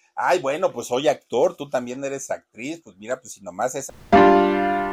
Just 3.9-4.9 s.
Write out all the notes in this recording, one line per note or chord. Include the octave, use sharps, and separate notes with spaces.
G3 D4 F4 F5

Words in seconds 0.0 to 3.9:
Ay, bueno, pues soy actor, tú también eres actriz, pues mira, pues si nomás es